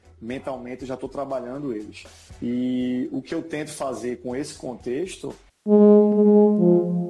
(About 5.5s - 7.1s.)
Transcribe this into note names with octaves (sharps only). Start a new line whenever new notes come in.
G#3
G#3
F3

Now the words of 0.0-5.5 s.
Mentalmente eu já estou trabalhando eles. E o que eu tento fazer com esse contexto